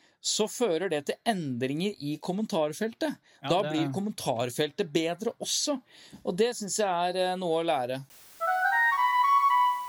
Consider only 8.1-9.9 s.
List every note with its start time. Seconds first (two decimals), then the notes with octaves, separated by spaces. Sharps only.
8.41 E5
8.47 F#5
8.64 G5
8.72 A#5
8.92 C#6
8.98 B5
9.13 B5
9.24 C#6
9.40 C#6
9.50 B5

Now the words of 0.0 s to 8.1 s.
så fører det til endringer i kommentarfeltet. Ja, da det- blir kommentarfeltet bedre også. Og det syns jeg er eh, noe å lære.